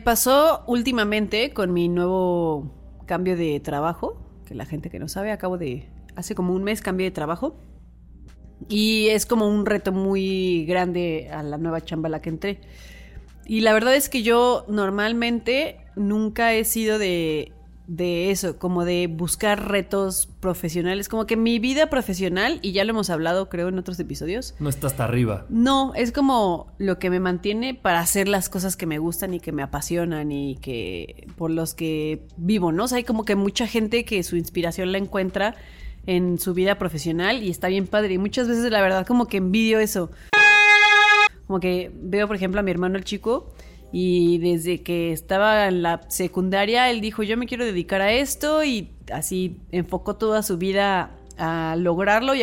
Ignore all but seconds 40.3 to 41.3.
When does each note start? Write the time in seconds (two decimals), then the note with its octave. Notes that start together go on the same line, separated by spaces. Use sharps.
40.33 G#4